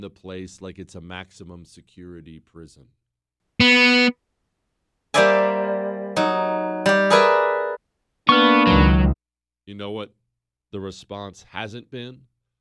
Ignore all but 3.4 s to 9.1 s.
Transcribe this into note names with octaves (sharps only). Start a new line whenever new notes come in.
B3
G3 A#3 C5 D5 E5 G#5
F#3 D#4
G3 G4
G#4 A#4 B4 D5 E5 G#5
A#3 B3 D4 B4 C#6 F6
C#2 D#3 F#3